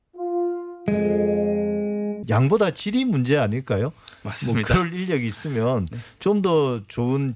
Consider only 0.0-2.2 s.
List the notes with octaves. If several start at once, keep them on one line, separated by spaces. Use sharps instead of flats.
F4
F2 G#3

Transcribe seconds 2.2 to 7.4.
양보다 질이 문제 아닐까요? 뭐 맞습니다. 뭐 그럴 인력이 있으면 네. 좀더 좋은